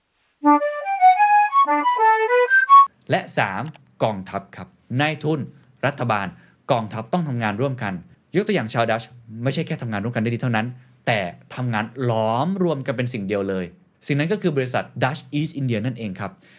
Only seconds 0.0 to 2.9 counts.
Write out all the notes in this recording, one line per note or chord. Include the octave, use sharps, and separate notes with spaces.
D4
D5
G5
F#5
G#5
C#6
D4
B5
A4
B4
G6
C#6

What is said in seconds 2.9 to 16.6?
และ 3. กองทัพครับนายทุนรัฐบาลกองทัพต้องทำงานร่วมกันยกตัวอย่างชาวดัชไม่ใช่แค่ทำงานร่วมกันได้ดีเท่านั้นแต่ทำงานล้อมรวมกันเป็นสิ่งเดียวเลย สิ่งนั้นก็คือบริษัท Dutch East India นั่นเองครับ